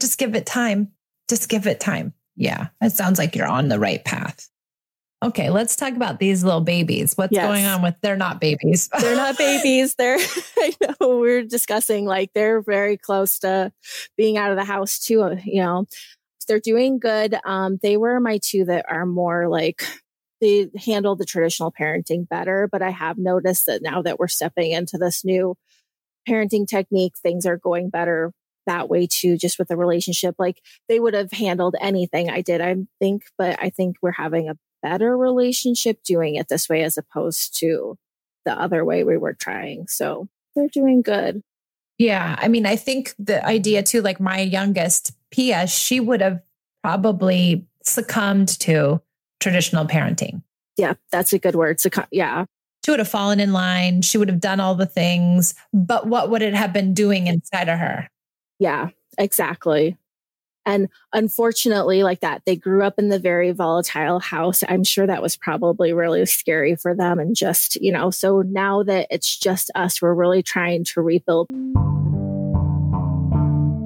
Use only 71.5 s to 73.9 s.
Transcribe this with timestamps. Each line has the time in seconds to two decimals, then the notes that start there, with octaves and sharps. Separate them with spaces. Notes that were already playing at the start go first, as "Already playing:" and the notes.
Already playing: C4
71.75 G2 D3
72.06 F3
72.13 G2 D3 G3
72.54 F2 D3
72.92 F2 D3
73.31 F2 D3 A3